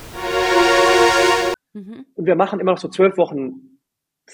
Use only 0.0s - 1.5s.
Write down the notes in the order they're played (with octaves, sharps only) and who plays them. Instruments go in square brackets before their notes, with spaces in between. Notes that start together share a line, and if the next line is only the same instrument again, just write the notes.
[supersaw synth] F4 F#4 A#4 C#5 A#5